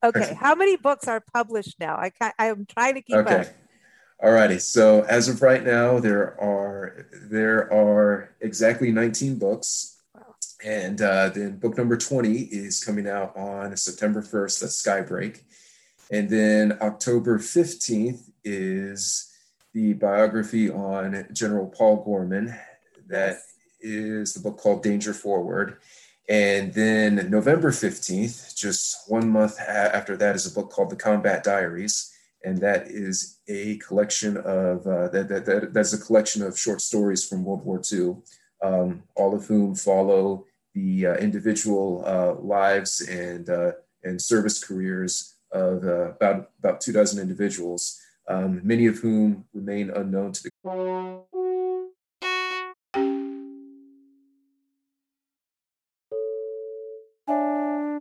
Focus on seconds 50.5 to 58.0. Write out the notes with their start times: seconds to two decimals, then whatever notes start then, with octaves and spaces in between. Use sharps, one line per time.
50.65 F#3
51.34 F#4
52.21 F#4
52.94 C#4 G4 G5
56.12 A4 C#5
57.28 D4 C#5 E5 G#5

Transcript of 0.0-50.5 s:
Okay, how many books are published now? I I'm trying to keep okay. up. All righty. So as of right now, there are there are exactly 19 books, wow. and uh, then book number 20 is coming out on September 1st. That's Skybreak, and then October 15th is the biography on General Paul Gorman. That is the book called Danger Forward and then November 15th, just one month after that, is a book called The Combat Diaries. And that is a collection of, uh, that, that, that, that's a collection of short stories from World War II, um, all of whom follow the uh, individual uh, lives and, uh, and service careers of uh, about, about two dozen individuals, um, many of whom remain unknown to the